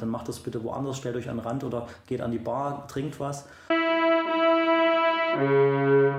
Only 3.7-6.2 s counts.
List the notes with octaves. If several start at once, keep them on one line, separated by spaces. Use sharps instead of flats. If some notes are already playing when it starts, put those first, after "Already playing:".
Already playing: E4
E4
C#3